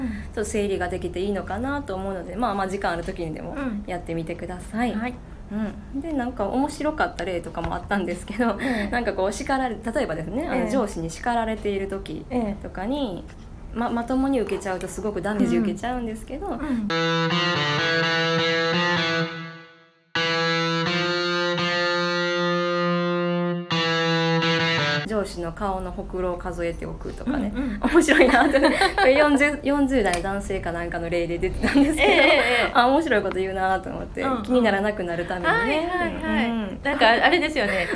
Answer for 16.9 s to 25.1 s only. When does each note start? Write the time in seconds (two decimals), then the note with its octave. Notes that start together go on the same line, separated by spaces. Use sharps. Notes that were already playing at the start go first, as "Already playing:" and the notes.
Already playing: E3
17.31 F3
17.56 D3
17.79 E3
18.03 E3
18.39 E3
18.74 F3
18.97 E3
20.16 E3
20.87 F3
21.59 F3
23.72 E3
24.43 E3
24.60 E3
24.79 D3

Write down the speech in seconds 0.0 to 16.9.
ちょっと整理ができていいのかなと思うのでまあまあ時間ある時にでもうん。やってみてください、はい。うん、でなんか面白かった例とかもあったんですけど、ええなんかこう叱られ例えばですねあええ。の上司に叱られている時ええ。とかに、ままともに受けちゃうとすごくダメージ受けちゃうんですけど、ん。